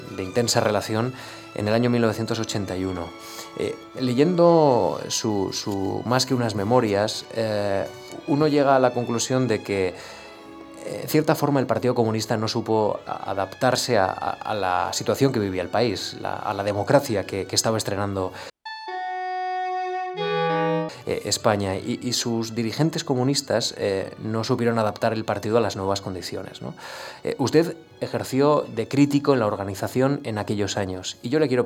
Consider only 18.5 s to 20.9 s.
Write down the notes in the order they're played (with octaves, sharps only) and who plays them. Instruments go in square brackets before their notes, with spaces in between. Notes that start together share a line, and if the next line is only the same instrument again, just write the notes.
[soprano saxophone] A5
F#4
[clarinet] E3 [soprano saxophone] G#4
[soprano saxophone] D#4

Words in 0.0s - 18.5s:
intensa relación en el año 1981. Eh, leyendo su, Más que unas memorias, eh, uno llega a la conclusión de que en cierta forma el Partido Comunista no supo adaptarse a, la situación que vivía el país, a la democracia que, estaba estrenando